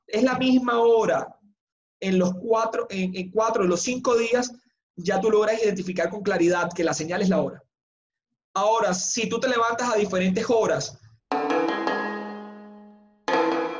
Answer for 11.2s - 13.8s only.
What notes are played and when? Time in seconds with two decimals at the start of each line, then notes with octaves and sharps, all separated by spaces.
11.32 D3
11.50 E3
11.68 G#3
11.87 G#3
13.28 F3
13.33 E3
13.52 E3